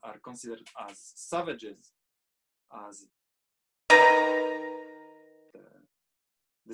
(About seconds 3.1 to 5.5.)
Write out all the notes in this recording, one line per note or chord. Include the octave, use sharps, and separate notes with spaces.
D#3 B4 A#5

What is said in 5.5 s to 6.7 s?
the, the